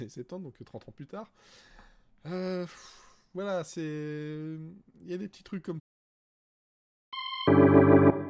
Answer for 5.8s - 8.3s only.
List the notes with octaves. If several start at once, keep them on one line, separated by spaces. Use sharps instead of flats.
C6
G2 D3 C#4 E4 G4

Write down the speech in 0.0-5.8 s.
années 70, donc 30 ans plus tard. Voilà, c'est. Il y a des petits trucs comme